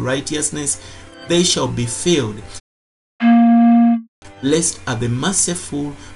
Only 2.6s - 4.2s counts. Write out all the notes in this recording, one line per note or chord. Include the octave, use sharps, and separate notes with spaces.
A#3